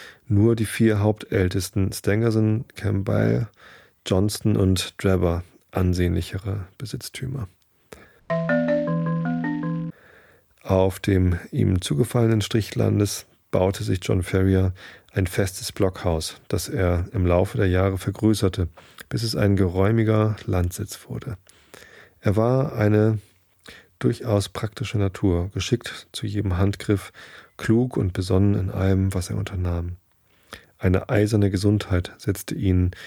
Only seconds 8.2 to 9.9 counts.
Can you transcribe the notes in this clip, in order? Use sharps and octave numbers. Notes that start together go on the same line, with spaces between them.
E3 E5
B3 D5
D4 D5
E3
E3
B3
D4
E3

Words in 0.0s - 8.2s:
nur die vier Hauptältesten Stangerson, Campbell, Johnston und Drebber ansehnlichere Besitztümer.